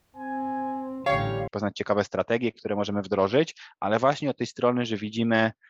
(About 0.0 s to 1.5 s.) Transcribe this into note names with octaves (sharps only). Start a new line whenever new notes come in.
C4 G#5
A1 D3 G3 C#4 G4 C#5 F5